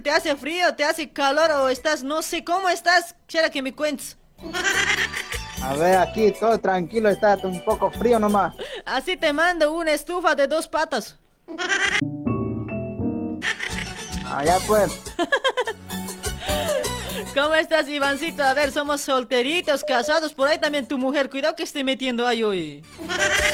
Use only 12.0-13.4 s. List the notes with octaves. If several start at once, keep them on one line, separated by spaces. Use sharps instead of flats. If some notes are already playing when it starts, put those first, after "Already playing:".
D3
A1 D#2 B2 D#4 C#6 E7
E1 E5 E7
G1 A#3 D#4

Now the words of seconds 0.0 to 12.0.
¿Te hace frío, te hace calor o estás, no sé, cómo estás? Quisiera que me cuentes. A ver, aquí todo tranquilo, está un poco frío nomás. Así te mando una estufa de dos patas.